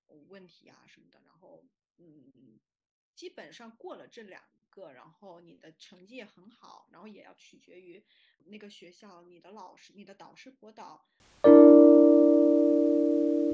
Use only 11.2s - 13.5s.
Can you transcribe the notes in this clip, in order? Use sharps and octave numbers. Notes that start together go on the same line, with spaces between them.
D4 E4 A#4 D5